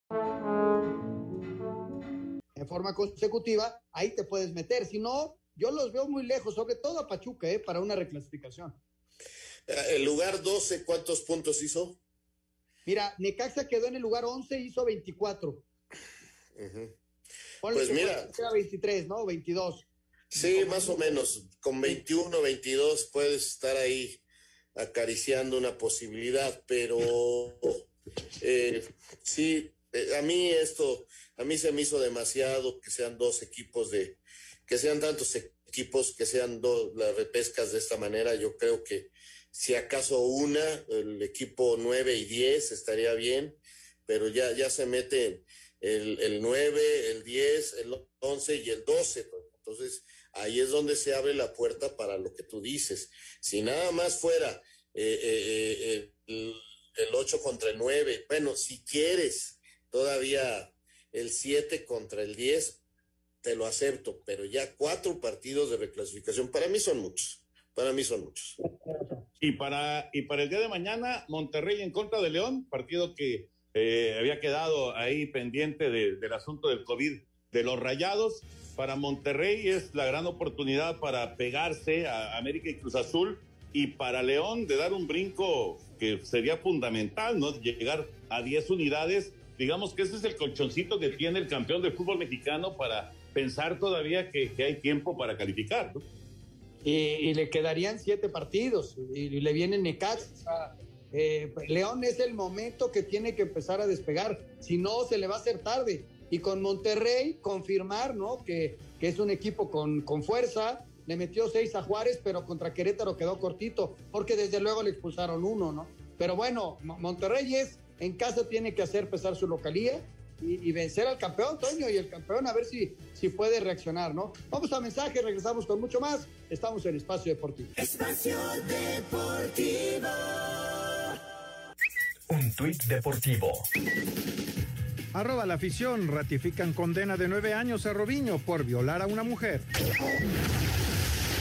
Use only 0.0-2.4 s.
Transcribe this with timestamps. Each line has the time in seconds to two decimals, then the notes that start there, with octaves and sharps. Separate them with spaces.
0.11 E3 A3
0.26 C#4
0.40 G#3 C#4
0.55 A3
0.70 E4
0.86 E3
1.00 A2
1.15 A2
1.30 F#3
1.44 F#3
1.59 F#3 A3
1.75 F#3
1.89 C#4
2.04 C#4
2.19 E4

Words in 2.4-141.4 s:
en forma consecutiva, ahí te puedes meter. Si no, yo los veo muy lejos, sobre todo a Pachuca, ¿eh? para una reclasificación. El lugar 12, ¿cuántos puntos hizo? Mira, Necaxa quedó en el lugar 11, hizo 24. Uh -huh. pues mira. Era 23, ¿no? 22. Sí, más o menos. Con 21, 22 puedes estar ahí acariciando una posibilidad, pero eh, sí, eh, a mí esto, a mí se me hizo demasiado que sean dos equipos de, que sean tantos equipos, que sean dos las repescas de esta manera. Yo creo que si acaso una, el equipo 9 y 10 estaría bien, pero ya, ya se meten el, el 9, el 10, el 11 y el 12. Entonces, ahí es donde se abre la puerta para lo que tú dices. Si nada más fuera eh, eh, eh, el, el 8 contra el 9, bueno, si quieres todavía el 7 contra el 10, te lo acepto, pero ya cuatro partidos de reclasificación, para mí son muchos, para mí son muchos. Y para, y para el día de mañana, Monterrey en contra de León, partido que eh, había quedado ahí pendiente de, del asunto del COVID de los rayados. Para Monterrey es la gran oportunidad para pegarse a América y Cruz Azul y para León de dar un brinco que sería fundamental, ¿no? Llegar a 10 unidades. Digamos que ese es el colchoncito que tiene el campeón del fútbol mexicano para pensar todavía que, hay tiempo para calificar, ¿no? y, le quedarían siete partidos y, le viene Necaxa. Eh, León es el momento que tiene que empezar a despegar, si no se le va a hacer tarde. Y con Monterrey confirmar, ¿no? Que, que es un equipo con, con fuerza, le metió seis a Juárez, pero contra Querétaro quedó cortito, porque desde luego le expulsaron uno, ¿no? Pero bueno, Monterrey es, en casa tiene que hacer pesar su localía y, y, vencer al campeón, Toño, y el campeón a ver si, si puede reaccionar, ¿no? Vamos a mensaje, regresamos con mucho más. Estamos en Espacio Deportivo. Espacio Deportivo. Un tuit deportivo. Arroba la afición, ratifican condena de nueve años a Robinho por violar a una mujer.